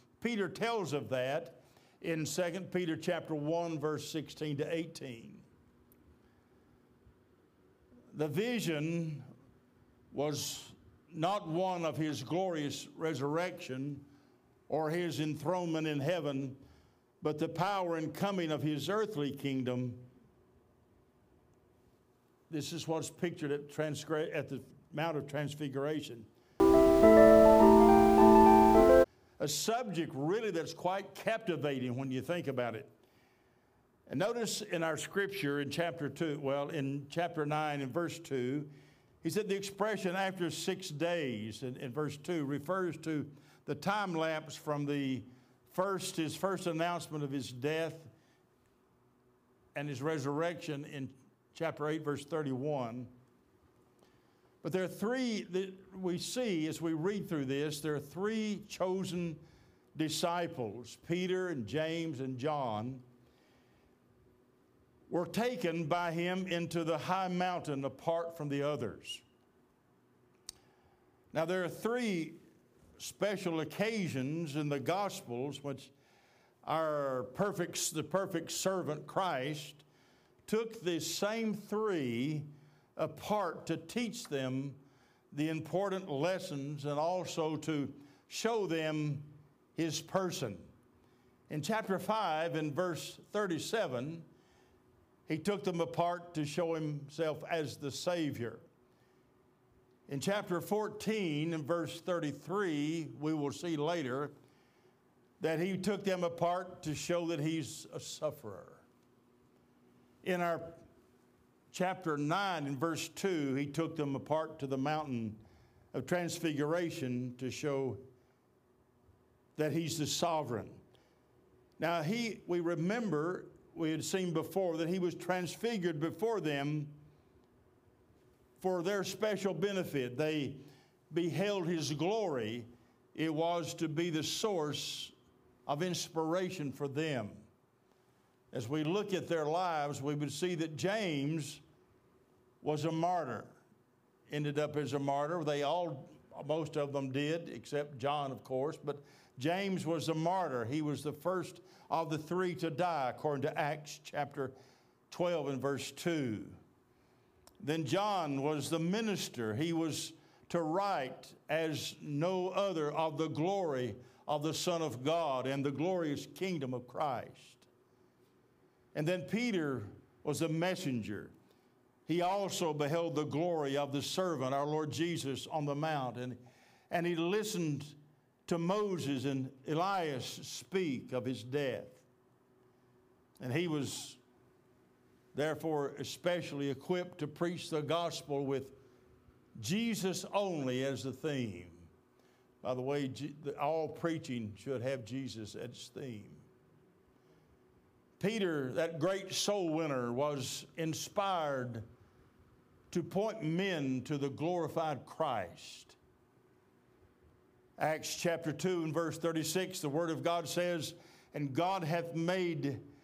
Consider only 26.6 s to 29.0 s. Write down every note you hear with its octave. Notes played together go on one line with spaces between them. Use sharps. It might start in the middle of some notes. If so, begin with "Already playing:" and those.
Already playing: C4 E4 G4
E5
A3 E4 A4 E5
D5
E5
A5
A3 E4 G4 A#5
F5
G5
A3 E4 G4 A5
A5
G5
C4 F4 A4 E5
C5